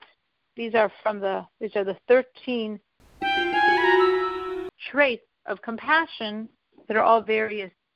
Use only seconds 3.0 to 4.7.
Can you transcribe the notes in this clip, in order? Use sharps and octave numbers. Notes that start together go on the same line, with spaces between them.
E4 G5
F4
F4 G#5
F#4
B5
A#5
E6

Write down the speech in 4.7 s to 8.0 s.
traits of compassion that are all various